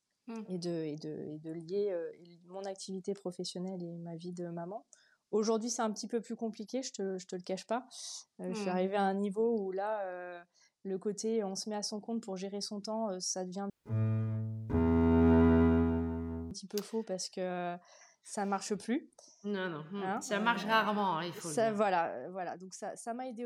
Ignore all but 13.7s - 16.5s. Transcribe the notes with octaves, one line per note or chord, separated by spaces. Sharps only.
A2
E2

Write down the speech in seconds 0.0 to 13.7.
Mmh. et, de, et, de, et de lier euh, mon activité professionnelle et ma vie de maman. Aujourd'hui, c'est un petit peu plus compliqué, je te, je te le cache pas. Euh, je suis mmh. arrivée à un niveau où là, euh, le côté on se met à son compte pour gérer son temps, ça devient un